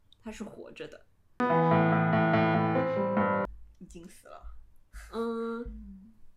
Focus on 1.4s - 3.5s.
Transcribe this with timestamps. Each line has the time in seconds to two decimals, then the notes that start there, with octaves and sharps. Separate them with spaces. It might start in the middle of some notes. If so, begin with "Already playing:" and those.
Already playing: B3
1.50 E3
1.71 A2
1.92 A2
2.13 A2
2.33 A2
2.54 A2
2.75 C4
2.96 G3
3.17 G2